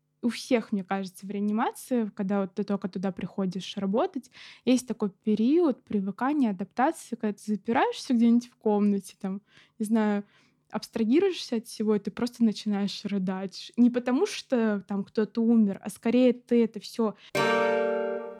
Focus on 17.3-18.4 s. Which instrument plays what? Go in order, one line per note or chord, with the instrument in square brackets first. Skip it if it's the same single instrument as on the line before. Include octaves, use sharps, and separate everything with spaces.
[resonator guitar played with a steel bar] G3 A#3 A4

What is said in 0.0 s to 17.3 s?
У всех, мне кажется, в реанимации, когда вот ты только туда приходишь работать, есть такой период привыкания, адаптации, когда ты запираешься где-нибудь в комнате, там, не знаю, абстрагируешься от всего, и ты просто начинаешь рыдать. Не потому что там кто-то умер, а скорее ты это все